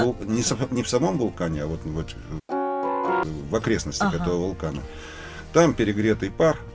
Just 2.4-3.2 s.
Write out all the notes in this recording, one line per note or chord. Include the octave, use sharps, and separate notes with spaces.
C#4 F#4 G5
B4 C5 A5
F3 F#3 F4 A#4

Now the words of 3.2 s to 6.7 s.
в окрестностях Ага. этого вулкана. Там перегретый пар,